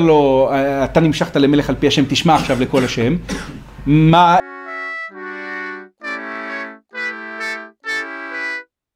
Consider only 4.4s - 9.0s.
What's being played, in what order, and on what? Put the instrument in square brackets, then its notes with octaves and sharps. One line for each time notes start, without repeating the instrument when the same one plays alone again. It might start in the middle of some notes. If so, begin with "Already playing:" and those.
Already playing: [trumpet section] C#4 F#4
E5
G3 D4 F#4
A3 C#4 E4 G4 D5
C#5
A3 E4 G4 B4
A4
C#4 E4 G4 A4
B4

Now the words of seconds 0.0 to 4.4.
לו, אתה נמשכת למלך על פי השם, תשמע עכשיו לקול השם, מה,